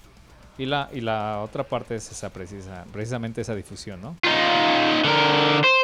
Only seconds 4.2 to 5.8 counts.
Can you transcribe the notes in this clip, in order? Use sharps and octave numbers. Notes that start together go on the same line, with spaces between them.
D#4 F4
D3 A#4
C5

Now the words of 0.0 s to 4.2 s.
Y la, y la otra parte es esa precisa, precisamente esa difusión, ¿no?